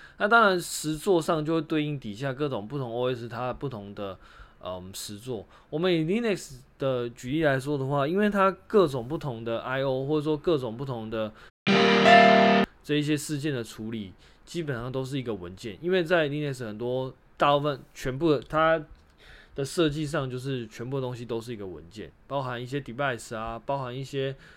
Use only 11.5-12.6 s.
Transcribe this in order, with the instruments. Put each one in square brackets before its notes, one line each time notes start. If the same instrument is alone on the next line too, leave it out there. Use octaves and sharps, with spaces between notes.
[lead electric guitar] G3 A#3
[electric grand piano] E5 F5 A6